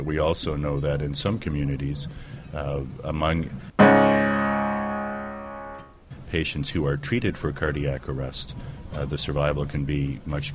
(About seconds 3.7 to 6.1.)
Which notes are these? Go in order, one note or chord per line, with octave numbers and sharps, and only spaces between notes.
C#2 G#2 G#3 C#4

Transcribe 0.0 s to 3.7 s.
we also know that in some communities, uh, among